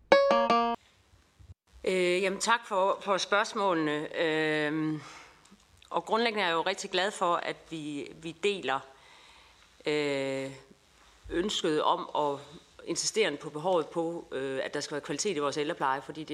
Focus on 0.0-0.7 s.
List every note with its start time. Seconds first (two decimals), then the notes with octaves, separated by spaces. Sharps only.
0.12 C#5
0.31 A#3
0.50 A#3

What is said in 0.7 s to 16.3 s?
Øh, jamen tak for, for spørgsmålene. Øh, og grundlæggende er jeg jo rigtig glad for, at vi, vi deler øh, ønsket om at insistere på behovet på, øh, at der skal være kvalitet i vores ældrepleje, fordi det